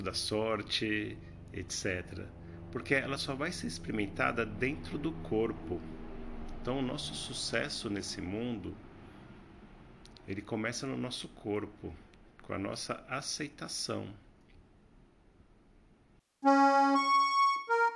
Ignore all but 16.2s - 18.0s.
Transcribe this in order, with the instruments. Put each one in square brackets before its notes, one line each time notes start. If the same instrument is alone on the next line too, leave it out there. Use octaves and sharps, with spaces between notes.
[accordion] C#4
C#6
A#4